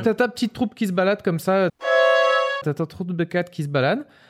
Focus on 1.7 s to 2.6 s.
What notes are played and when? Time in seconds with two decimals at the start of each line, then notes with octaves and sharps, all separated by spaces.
1.82 C5 C#5 E5